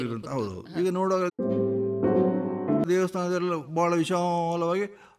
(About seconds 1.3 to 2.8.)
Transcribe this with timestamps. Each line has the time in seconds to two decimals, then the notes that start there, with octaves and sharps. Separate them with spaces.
1.39 A2 G3 C4
2.03 G2 F#3 C4 F#4
2.68 D3 A3 E4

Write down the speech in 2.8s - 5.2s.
ದೇವಸ್ಥಾನದಲ್ಲ ಭಾಳ ವಿಶಾಲವಾಗಿ